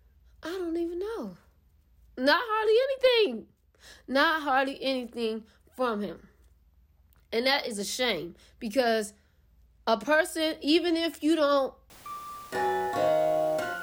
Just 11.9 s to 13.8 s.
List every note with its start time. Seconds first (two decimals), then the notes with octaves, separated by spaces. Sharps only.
12.06 D6
12.52 F#2 B4 G#5 A6 A#6
12.93 D#3 F#4 C5 F5
13.58 F3 F6 F#6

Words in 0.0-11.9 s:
I don't even know. Not hardly anything. Not hardly anything from him. And that is a shame because a person, even if you don't,